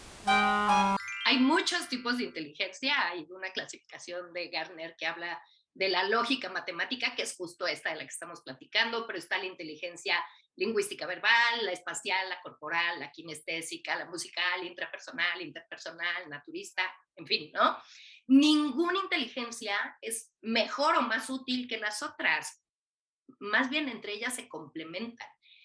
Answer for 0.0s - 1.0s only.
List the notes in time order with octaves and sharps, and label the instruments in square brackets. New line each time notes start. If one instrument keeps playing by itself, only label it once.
[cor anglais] G#3 [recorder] G5
[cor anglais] G3 [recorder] G#5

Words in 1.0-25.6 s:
Hay muchos tipos de inteligencia, hay una clasificación de Garner que habla de la lógica matemática, que es justo esta de la que estamos platicando, pero está la inteligencia lingüística verbal, la espacial, la corporal, la kinestésica, la musical, intrapersonal, interpersonal, naturista, en fin, ¿no? Ninguna inteligencia es mejor o más útil que las otras. Más bien entre ellas se complementan.